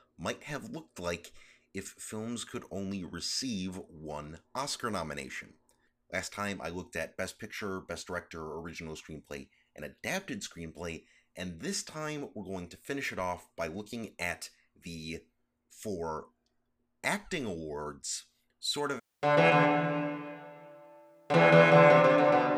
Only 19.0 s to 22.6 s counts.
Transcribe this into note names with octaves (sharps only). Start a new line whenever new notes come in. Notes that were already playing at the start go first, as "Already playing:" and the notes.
D3
E2 E3
D3
D3
E2 E3
E2 E3
D3
C3
C3
D3
B2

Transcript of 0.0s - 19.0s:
might have looked like if films could only receive one Oscar nomination. Last time I looked at Best Picture, Best Director, Original Screenplay, and Adapted Screenplay, and this time we're going to finish it off by looking at the four acting awards sort of